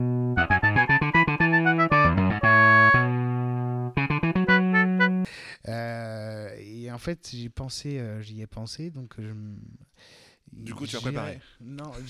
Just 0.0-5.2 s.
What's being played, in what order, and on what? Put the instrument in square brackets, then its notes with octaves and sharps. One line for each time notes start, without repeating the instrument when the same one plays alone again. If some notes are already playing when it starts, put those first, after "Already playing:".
Already playing: [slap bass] B2
[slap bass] E2 [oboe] F#5
[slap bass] F#2 [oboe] G#5
[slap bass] G#2 [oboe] A5
[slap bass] B2 [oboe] G#5
[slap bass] C#3 [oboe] A5
[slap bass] D3
[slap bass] E3 [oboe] B5
[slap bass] D3
[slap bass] E3 [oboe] A5
[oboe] A5
F#5
E5
[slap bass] D3 [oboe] D5
[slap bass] E2
F#2
G#2
[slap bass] A2 [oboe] C#5
[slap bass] B2
C#3
D3
E3
F#3
[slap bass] F#3 [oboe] B4
[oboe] A4
B4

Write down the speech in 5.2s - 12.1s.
Euh, et en fait, j'ai pensé, euh, j'y ai pensé, donc je, du coup, tu as préparé Non,